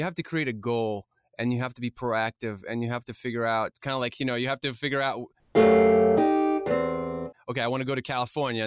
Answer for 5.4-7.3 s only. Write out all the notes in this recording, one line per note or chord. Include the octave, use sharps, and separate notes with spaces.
F#2 D#3 F#3 A3 G4 F5
D#4 G4
E2 C4